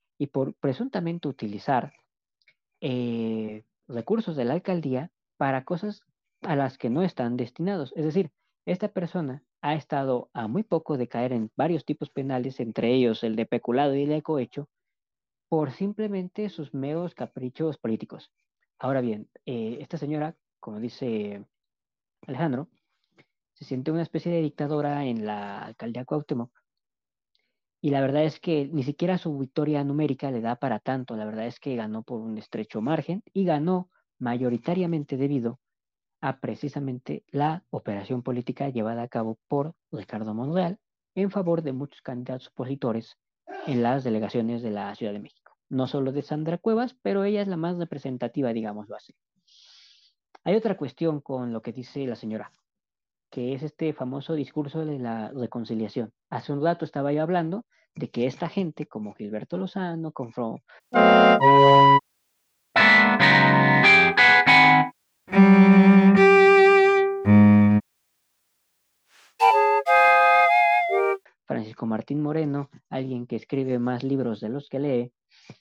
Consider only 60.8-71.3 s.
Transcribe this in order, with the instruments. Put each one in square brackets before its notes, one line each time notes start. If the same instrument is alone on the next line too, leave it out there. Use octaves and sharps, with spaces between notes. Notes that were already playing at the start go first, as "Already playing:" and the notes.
[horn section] F#3 A3 B3 C4 D#5 F5
C#3 B5
[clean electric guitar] G#3 A#3 B3 C#4 D4 E5
C#3 F#3 G#3 B3 D#4
F2 G4 G#4 G5
G#4 B4 F#5
D#3 C4 F#5 G#5 B5
[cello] F#3 G3
G4
G#2
[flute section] A#4 G5 B5 [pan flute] A5
[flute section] G#4 C#5
[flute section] C5 G#5 D#6 [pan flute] F5
[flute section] G#5
G4 A#4 D#5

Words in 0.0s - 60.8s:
y por presuntamente utilizar eh, recursos de la alcaldía para cosas a las que no están destinados. Es decir, esta persona ha estado a muy poco de caer en varios tipos penales, entre ellos el de peculado y el de cohecho, por simplemente sus meros caprichos políticos. Ahora bien, eh, esta señora, como dice Alejandro, se siente una especie de dictadora en la alcaldía Cuauhtémoc, y la verdad es que ni siquiera su victoria numérica le da para tanto, la verdad es que ganó por un estrecho margen y ganó mayoritariamente debido a precisamente la operación política llevada a cabo por Ricardo Monreal en favor de muchos candidatos opositores en las delegaciones de la Ciudad de México. No solo de Sandra Cuevas, pero ella es la más representativa, digámoslo así. Hay otra cuestión con lo que dice la señora, que es este famoso discurso de la reconciliación. Hace un rato estaba yo hablando de que esta gente, como Gilberto Lozano, como